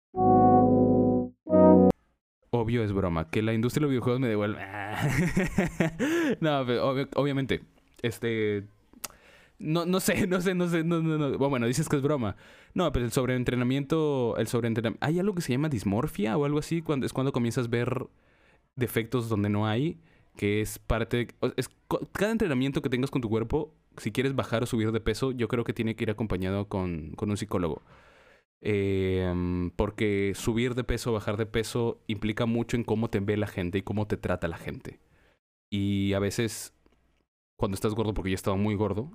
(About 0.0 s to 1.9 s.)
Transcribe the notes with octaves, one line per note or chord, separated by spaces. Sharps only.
G#1 G#2 F#3 B3 F#4
F#2 F#3 B3 D#4